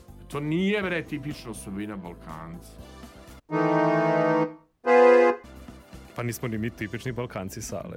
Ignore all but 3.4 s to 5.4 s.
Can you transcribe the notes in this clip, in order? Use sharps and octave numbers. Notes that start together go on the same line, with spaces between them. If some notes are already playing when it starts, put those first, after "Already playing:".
D#3 E3 A3 D#4
B3 F4 G#4 B4 C5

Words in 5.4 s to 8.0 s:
pa nismo ni mi tipični Balkanci sale.